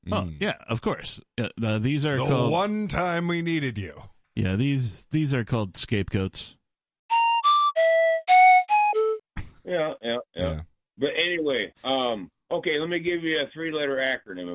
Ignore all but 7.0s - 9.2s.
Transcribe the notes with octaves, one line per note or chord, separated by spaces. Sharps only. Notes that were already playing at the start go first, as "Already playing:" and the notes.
A#5
D6
E5
F#5
G#5
A4